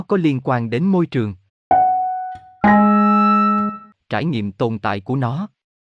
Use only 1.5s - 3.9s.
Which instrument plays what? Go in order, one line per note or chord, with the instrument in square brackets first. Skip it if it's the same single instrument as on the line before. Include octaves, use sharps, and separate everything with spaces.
[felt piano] F#5
[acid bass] G#3 [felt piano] G#5 A#6 [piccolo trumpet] E6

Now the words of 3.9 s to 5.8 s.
trải nghiệm tồn tại của nó.